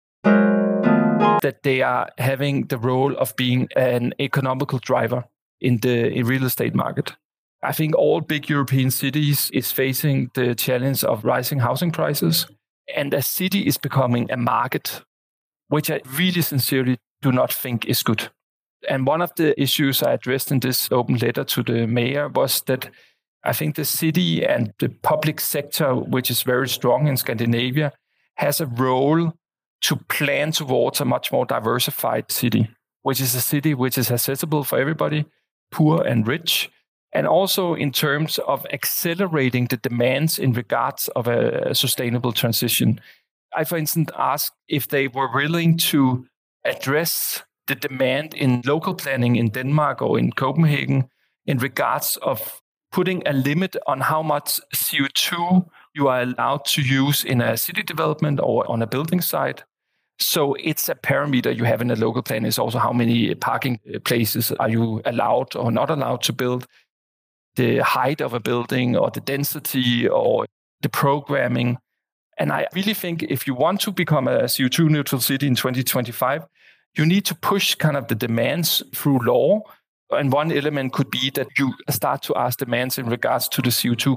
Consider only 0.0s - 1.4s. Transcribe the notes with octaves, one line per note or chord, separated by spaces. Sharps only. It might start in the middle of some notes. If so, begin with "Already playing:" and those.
F#3 G#3 E4 A#4 C5
D#3 F3 A3 B3 F4
G#4 A#4 G#5 A#5 C6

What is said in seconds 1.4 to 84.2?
that they are having the role of being an economical driver in the real estate market. I think all big European cities is facing the challenge of rising housing prices and a city is becoming a market, which I really sincerely do not think is good. And one of the issues I addressed in this open letter to the mayor was that I think the city and the public sector, which is very strong in Scandinavia, has a role to plan towards a much more diversified city, which is a city which is accessible for everybody, poor and rich, and also in terms of accelerating the demands in regards of a sustainable transition. I, for instance, asked if they were willing to address the demand in local planning in Denmark or in Copenhagen in regards of putting a limit on how much CO2 you are allowed to use in a city development or on a building site. So it's a parameter you have in a local plan is also how many parking places are you allowed or not allowed to build the height of a building or the density or the programming. And I really think if you want to become a CO2 neutral city in 2025, you need to push kind of the demands through law. And one element could be that you start to ask demands in regards to the CO2